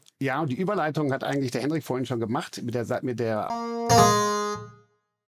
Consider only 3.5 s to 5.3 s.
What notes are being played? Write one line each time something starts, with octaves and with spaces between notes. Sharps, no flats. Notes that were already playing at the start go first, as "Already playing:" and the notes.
Already playing: A#3
A#3
G#3